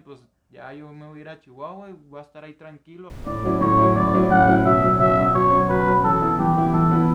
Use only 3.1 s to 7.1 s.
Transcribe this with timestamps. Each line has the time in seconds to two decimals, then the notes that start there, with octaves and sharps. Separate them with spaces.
3.27 A2 D5
3.43 F#3 C#4 E4
3.61 A2 C#5
3.78 F#3 C#4 E4
3.96 A2 D5
4.14 F#3 C#4 E4
4.31 A2 F#5
4.47 F#3 C#4 E4
4.65 B2 E5
4.83 F#3 C#4
5.00 B2 E5
5.17 F#3 C#4
5.34 B2 C#5
5.51 F#3 C#4
5.69 B2 B4
5.87 F#3 C#4
6.04 E3 A4
6.22 B3 E4
6.39 E3 G4
6.56 B3 E4
6.73 E3 A4
6.91 B3 E4